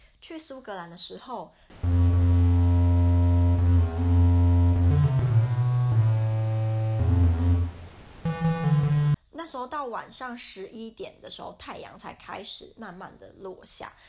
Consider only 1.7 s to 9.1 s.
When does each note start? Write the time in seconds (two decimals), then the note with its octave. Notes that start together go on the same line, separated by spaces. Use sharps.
1.83 F2
2.13 F2
3.58 F2
3.78 E2
3.97 F2
4.76 F2
4.90 D3
5.04 C3
5.19 B2
5.30 A2
5.41 B2
5.92 A2
6.99 E2
7.08 F2
7.23 E2
7.38 F2
8.25 E3
8.44 E3
8.64 D3
8.83 D3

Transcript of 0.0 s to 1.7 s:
去苏格兰的时候，